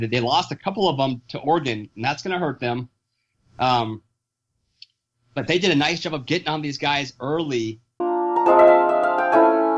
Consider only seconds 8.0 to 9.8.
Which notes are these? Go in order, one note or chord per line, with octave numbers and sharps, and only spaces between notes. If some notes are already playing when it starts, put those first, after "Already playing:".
Already playing: A#3 D4 F4 A#5
A#5
F3 G#3 C4 F4 A5
E5
F5
E5
F5
G5
A3 C#4 E4 G#5